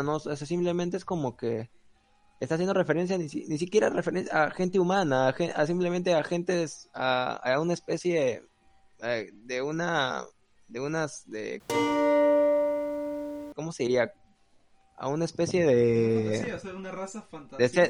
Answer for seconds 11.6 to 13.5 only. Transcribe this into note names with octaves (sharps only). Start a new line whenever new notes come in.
D4 A#4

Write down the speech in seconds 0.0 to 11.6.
¿no? O sea, simplemente es como que está haciendo referencia ni, ni siquiera referencia a gente humana, a, gen- a simplemente a gentes, a, a una especie eh, de una, de unas, de,